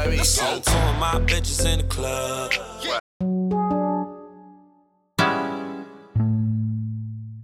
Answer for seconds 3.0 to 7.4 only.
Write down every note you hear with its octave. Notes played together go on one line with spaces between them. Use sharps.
F#3
G#4
D4
G3 G#3 B3 C#4 E4 E5
A2 A3